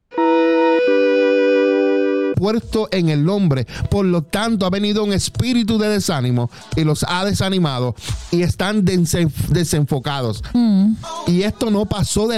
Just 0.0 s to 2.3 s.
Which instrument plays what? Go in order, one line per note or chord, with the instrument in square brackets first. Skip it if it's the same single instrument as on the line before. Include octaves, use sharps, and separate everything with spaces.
[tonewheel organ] E4 A#5 [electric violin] B4
[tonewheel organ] D4 G4